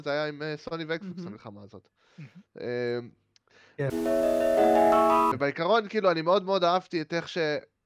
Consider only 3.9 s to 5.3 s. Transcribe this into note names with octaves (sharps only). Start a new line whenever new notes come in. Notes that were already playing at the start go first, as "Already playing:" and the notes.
Already playing: B3 E4 G#4
C#5 E5
D#5
C#5 E5
A#3 E4 G#4 D#5 F#5
E5 G#5
C#6 E6
B5 D#6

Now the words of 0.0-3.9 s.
זה היה עם אה, סוני ואקסבוקס המלחמה הזאת. כן.